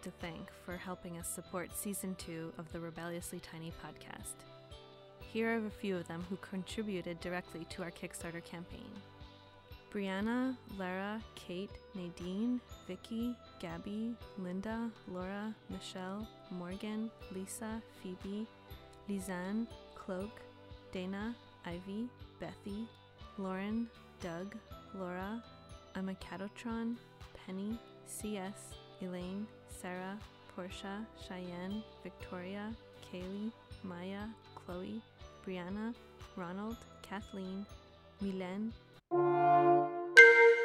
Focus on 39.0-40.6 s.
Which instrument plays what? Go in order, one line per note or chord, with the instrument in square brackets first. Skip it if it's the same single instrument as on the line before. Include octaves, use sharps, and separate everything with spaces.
[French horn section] D3 F4
[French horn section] A#4 [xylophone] G6 C7